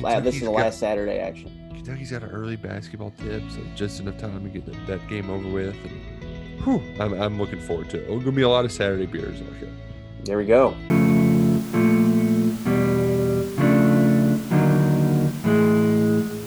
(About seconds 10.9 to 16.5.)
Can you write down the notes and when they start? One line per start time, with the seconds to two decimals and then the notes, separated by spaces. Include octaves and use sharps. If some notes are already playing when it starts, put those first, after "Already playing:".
Already playing: F2 C#3 F3 A3
11.73 A#2 F3 A3
12.65 E2 B2 G3
13.58 C#3 F3 A3 D4
14.50 D#2 D3 F#3 A#3 D#4
15.44 A2 E3 G#3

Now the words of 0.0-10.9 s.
La- This is Kentucky's the got- last Saturday action. Kentucky's got an early basketball tip, so just enough time to get that, that game over with. And whew, I'm, I'm looking forward to it. It's gonna be a lot of Saturday beers. Okay. There we go.